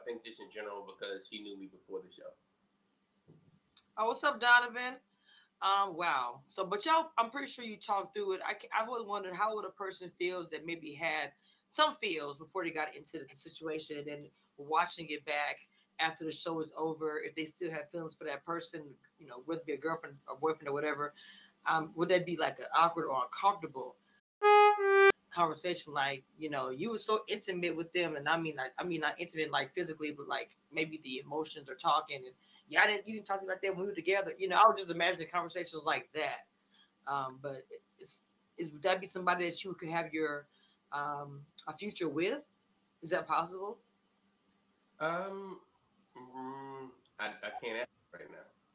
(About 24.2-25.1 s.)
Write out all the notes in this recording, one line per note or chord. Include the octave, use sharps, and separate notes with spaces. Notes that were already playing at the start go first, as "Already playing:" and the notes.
G#4
G4